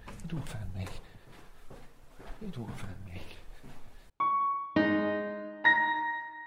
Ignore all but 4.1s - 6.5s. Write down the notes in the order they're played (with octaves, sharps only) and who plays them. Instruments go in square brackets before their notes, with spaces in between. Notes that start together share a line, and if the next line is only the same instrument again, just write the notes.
[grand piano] C#6
[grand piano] G#3 [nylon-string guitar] D#4
[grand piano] A#5 A#6